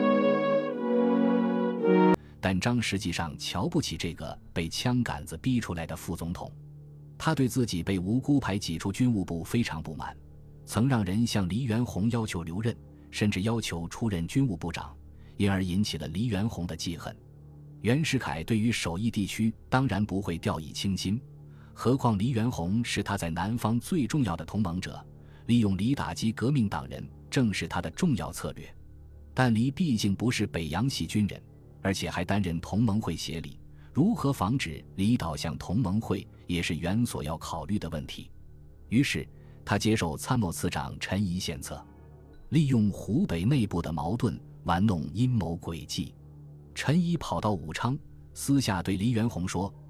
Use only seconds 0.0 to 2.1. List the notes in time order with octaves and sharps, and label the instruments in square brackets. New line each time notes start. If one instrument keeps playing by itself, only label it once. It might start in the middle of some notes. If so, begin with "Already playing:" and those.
Already playing: [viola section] D#3 G#3 B3 C#5
F#3 A#3 C#4 B4
D#3 F#3 A#4